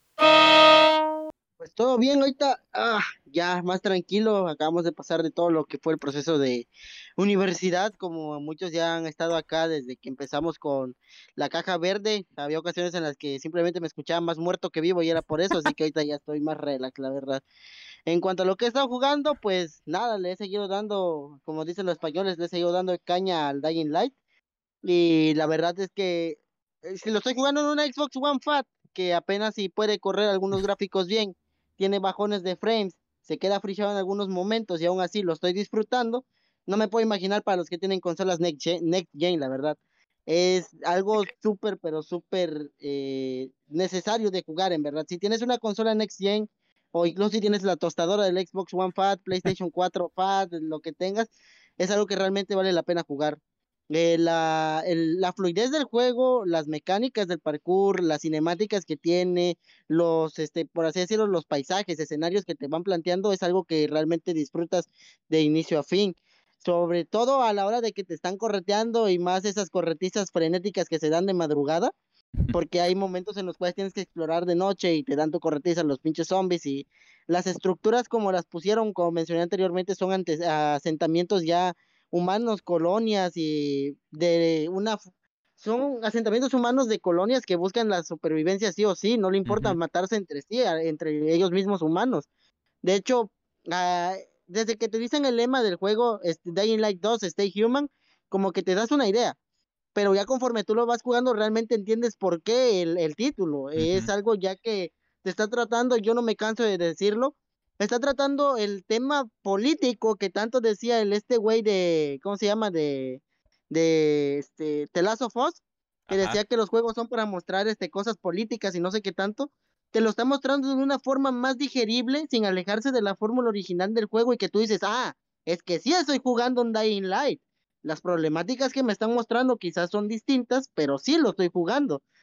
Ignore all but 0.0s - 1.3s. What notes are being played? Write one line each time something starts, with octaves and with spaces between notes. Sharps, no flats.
D#4 D#5 E5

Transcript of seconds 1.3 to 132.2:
Pues todo bien, ahorita ah, ya más tranquilo, acabamos de pasar de todo lo que fue el proceso de universidad, como muchos ya han estado acá desde que empezamos con la caja verde, había ocasiones en las que simplemente me escuchaba más muerto que vivo y era por eso, así que ahorita ya estoy más relax, la verdad. En cuanto a lo que he estado jugando, pues nada, le he seguido dando, como dicen los españoles, le he seguido dando caña al Dying Light, y la verdad es que eh, si lo estoy jugando en una Xbox One Fat, que apenas si puede correr algunos gráficos bien, tiene bajones de frames, se queda frichado en algunos momentos y aún así lo estoy disfrutando, no me puedo imaginar para los que tienen consolas Next Gen, la verdad. Es algo súper, pero súper eh, necesario de jugar, en verdad. Si tienes una consola Next Gen, o incluso si tienes la tostadora del Xbox One Fat, PlayStation 4 Fat, lo que tengas, es algo que realmente vale la pena jugar. Eh, la, la, fluidez del juego, las mecánicas del parkour, las cinemáticas que tiene, los, este, por así decirlo, los paisajes, escenarios que te van planteando, es algo que realmente disfrutas de inicio a fin. Sobre todo a la hora de que te están correteando y más esas corretizas frenéticas que se dan de madrugada, porque hay momentos en los cuales tienes que explorar de noche y te dan tu corretiza los pinches zombies y las estructuras como las pusieron, como mencioné anteriormente, son asentamientos ya humanos, colonias y de una son asentamientos humanos de colonias que buscan la supervivencia sí o sí, no le importa matarse entre sí, entre ellos mismos humanos. De hecho, ah, desde que te dicen el lema del juego este, Dying Light 2, Stay Human, como que te das una idea, pero ya conforme tú lo vas jugando realmente entiendes por qué el, título, es algo ya que te está tratando, yo no me canso de decirlo, está tratando el tema político que tanto decía el este güey de, ¿cómo se llama? De, de, este, Telazo Foss, que decía que los juegos son para mostrar, este, cosas políticas y no sé qué tanto, te lo está mostrando de una forma más digerible, sin alejarse de la fórmula original del juego y que tú dices, ah, es que sí estoy jugando un Dying Light. Las problemáticas que me están mostrando quizás son distintas, pero sí lo estoy jugando.